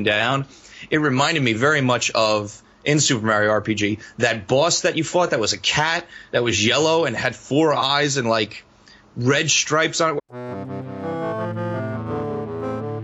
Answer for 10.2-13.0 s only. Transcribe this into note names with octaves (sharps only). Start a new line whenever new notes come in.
B2
G2 C3
G2
G2
E3
A2 A3
F3
F3
C3
E2
D3
E2
E2
C4
D3